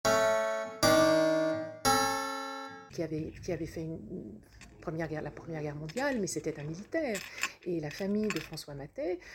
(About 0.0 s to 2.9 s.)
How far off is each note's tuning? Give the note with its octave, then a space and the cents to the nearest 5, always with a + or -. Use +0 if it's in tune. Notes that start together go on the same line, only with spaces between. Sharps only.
A3 +0 C#4 +0
D#3 +30 D4 +15 D6 +0
C#4 -35 A4 +0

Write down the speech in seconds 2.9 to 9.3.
qui avait qui avait fait une, première guerre, la Première Guerre mondiale, mais c'était un militaire. Et la famille de François Matet,